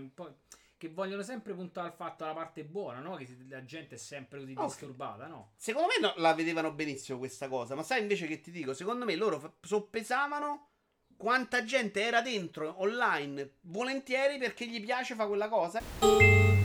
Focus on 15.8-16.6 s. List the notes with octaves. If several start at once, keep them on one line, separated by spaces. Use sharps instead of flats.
A3 G4 G#4
G2 C7 E7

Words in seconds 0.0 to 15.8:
poi che vogliono sempre puntare al fatto alla parte buona, no? Che la gente è sempre così Ok. disturbata, no? Secondo me no- la vedevano benissimo questa cosa, ma sai invece che ti dico? Secondo me loro fa- soppesavano quanta gente era dentro online volentieri perché gli piace fare quella cosa